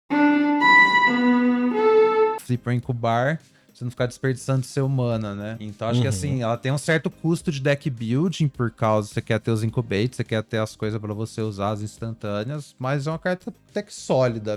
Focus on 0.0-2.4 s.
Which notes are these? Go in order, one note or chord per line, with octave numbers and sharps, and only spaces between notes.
D4
B5
B3
A4